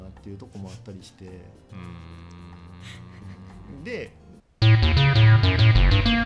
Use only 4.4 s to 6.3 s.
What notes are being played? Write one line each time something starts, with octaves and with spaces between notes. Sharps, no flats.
A2
D#2
C#3
A2
F#2
A2
F#1
G2
A#3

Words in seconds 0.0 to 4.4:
ていうとこもあったりして。でまあ、